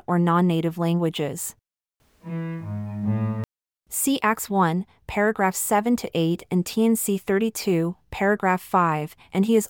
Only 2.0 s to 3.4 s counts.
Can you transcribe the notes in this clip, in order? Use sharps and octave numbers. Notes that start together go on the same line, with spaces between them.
E3
G#2
A2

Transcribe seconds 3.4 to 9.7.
See Acts 1, paragraphs 7 to 8 and T&C 32, paragraph 5, and he is